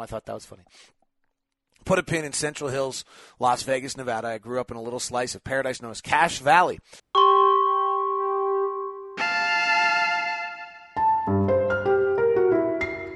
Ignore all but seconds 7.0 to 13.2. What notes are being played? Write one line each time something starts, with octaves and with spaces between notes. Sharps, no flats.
G4 C6 C#6
F5 A5
A5
G2
C5
F6
G4
A#4
F#4
E4
C7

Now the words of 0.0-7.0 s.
I thought that was funny put a pin in Central Hills, Las Vegas, Nevada. I grew up in a little slice of paradise known as Cache Valley.